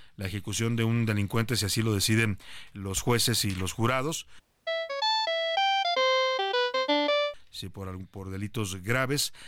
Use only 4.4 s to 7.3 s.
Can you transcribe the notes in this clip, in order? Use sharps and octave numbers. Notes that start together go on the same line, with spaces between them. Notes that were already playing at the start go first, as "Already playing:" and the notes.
E5
C#5
A5
E5
G5
F5
C5
G4
B4
C5
D4
D5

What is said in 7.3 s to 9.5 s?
si por, por delitos graves.